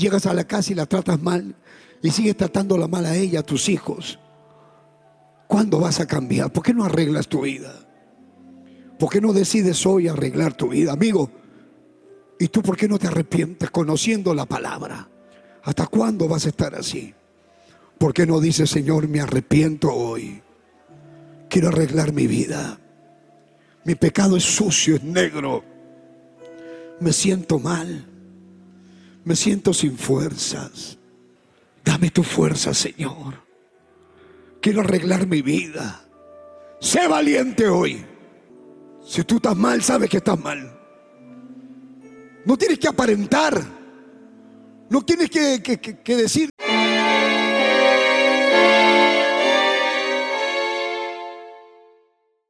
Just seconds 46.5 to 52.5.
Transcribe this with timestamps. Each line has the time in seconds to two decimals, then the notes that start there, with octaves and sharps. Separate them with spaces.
46.64 A3 D4 F4 G#4 D5
47.10 C#5
47.55 C4 D#4 G4
48.47 A3 D4 F4 A4
49.38 C4 D#4 G4 D5
49.84 C#5
50.29 F4 A4 C#5